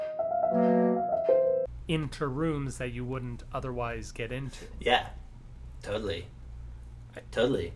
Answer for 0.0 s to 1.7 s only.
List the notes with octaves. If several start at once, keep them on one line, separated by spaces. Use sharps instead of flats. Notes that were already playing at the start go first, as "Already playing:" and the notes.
Already playing: D#5
E5
F5
E5
B2 F#3 A#3
F5
D#5
E5
C5
B4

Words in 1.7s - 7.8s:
into rooms that you wouldn't otherwise get into Yeah, totally, totally.